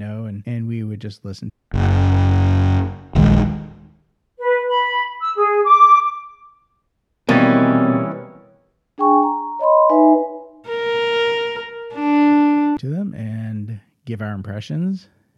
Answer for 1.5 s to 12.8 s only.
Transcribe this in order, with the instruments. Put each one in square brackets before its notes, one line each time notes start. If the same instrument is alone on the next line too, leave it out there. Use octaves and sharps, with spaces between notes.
[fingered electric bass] F#1
D#1 A#1 D#3 G#3
[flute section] B4
B5
E6
G#4
D6
[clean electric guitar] B2 [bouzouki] D#3 E3 C#4 [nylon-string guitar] G3 A#3 [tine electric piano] C4 A6
[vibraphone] D4 G#4 G5 G#5 C#6
A#5
C#5 D#5 B5 C6
D#4 B4 E5 G#5
[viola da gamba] A#4
D4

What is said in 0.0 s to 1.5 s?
know, and and we would just listen